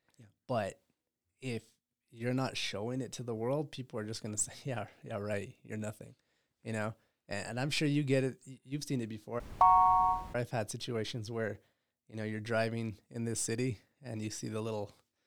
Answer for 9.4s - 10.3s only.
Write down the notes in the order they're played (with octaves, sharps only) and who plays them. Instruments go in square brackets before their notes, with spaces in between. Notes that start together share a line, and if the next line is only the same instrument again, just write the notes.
[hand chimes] F#5 A#5 C#6